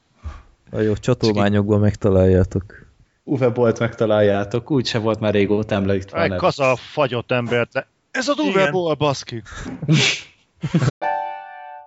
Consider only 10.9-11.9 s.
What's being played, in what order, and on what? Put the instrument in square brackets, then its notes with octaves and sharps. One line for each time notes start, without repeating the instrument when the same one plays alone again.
[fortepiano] D5 F#5 G5 A5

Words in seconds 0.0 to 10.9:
A jó csatolmányokban megtaláljátok. Uwe Bolt megtaláljátok, úgyse volt már régóta említve. a Egy kaza fagyott embert le. Ez a Uwe. Boll, baszki.